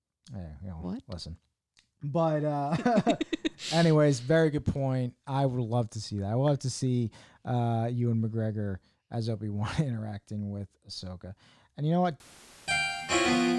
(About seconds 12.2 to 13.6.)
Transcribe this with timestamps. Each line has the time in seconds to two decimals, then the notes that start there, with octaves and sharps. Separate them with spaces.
12.68 F5 G5
13.09 C4 C#4 E4 F4
13.25 F3 B3